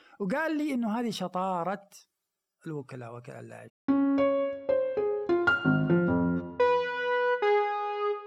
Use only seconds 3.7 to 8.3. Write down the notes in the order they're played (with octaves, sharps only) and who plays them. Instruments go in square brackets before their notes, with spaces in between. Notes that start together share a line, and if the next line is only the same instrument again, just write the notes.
[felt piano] C#4
C#5
C5
G#4
F4
F6
G#1
F3
F2
[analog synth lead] B4
G#4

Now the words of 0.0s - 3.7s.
وقال لي إنه هذه شطارة الوكلاء وكلاء اللاعب.